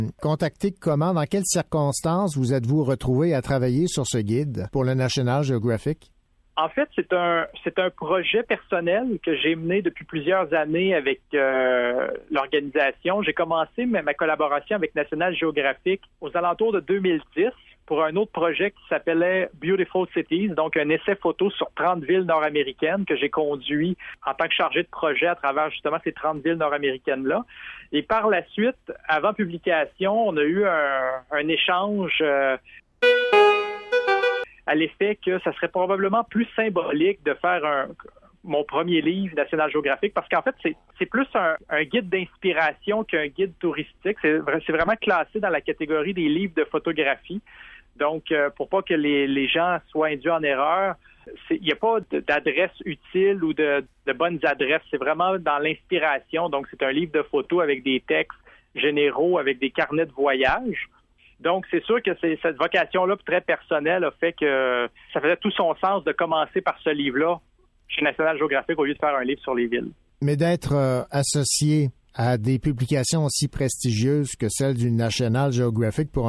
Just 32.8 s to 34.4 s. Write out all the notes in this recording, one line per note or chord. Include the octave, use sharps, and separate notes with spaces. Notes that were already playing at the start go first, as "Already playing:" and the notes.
B4
G#4
B4
G4
B4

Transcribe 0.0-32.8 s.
contacté comment? Dans quelles circonstances vous êtes-vous retrouvé à travailler sur ce guide pour le National Geographic? En fait, c'est un c'est un projet personnel que j'ai mené depuis plusieurs années avec euh, l'organisation. J'ai commencé ma, collaboration avec National Geographic aux alentours de 2010 pour un autre projet qui s'appelait Beautiful Cities, donc un essai photo sur 30 villes nord-américaines que j'ai conduit en tant que chargé de projet à travers justement ces 30 villes nord-américaines-là. Et par la suite, avant publication, on a eu un, un échange euh,